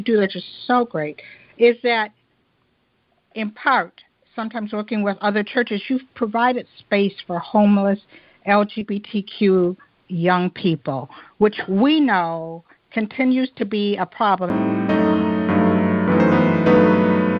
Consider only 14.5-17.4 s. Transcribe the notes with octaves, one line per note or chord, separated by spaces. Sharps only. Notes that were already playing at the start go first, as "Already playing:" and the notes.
Already playing: A2 G3 C4 D#4
F#2 F#3 A3 D#4 D#5
G2 F#3 A3 D#4
F#2 E3 A3 D#4 B4
C5
B3 B4
G2 F#3 A3 B3 D#4 B4